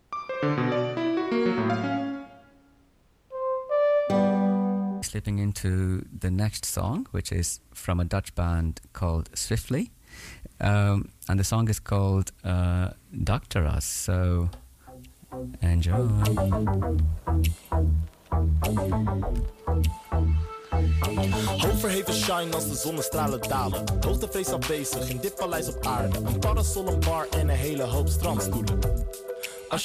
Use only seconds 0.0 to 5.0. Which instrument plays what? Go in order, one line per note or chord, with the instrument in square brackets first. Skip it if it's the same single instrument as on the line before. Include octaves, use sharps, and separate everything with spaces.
[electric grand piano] D6
C5
D3
B2
D5
E4
F#4
A#3
F#3
A2
F5
C#4
[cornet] C5
D5
[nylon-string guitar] G3 [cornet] B3